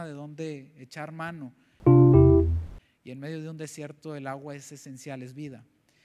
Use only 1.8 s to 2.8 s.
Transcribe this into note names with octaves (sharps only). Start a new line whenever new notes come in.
C3 D4 F4
E2 E4 G4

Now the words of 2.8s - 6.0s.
y en medio de un desierto el agua es esencial, es vida.